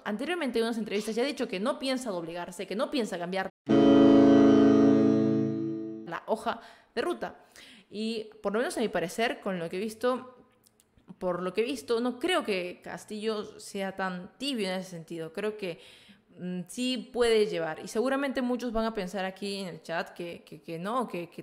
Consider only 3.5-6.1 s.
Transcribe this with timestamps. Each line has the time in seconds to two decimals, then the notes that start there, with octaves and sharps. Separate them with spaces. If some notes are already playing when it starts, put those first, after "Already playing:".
3.69 A2 C#3